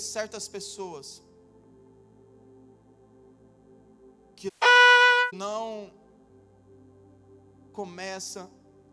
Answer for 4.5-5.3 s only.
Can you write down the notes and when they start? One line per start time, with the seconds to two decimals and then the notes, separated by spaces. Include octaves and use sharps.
4.62 B4